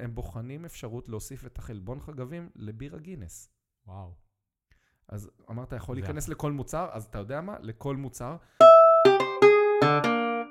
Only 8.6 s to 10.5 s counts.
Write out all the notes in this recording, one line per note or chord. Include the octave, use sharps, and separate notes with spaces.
E5
G4
C5
G#4
D3
A#3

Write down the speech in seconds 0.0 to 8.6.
הם בוחנים אפשרות להוסיף את החלבון חגבים לבירה גינס. וואו. אז אמרת, יכול זה- להיכנס לכל מוצר, אז אתה יודע מה? לכל מוצר.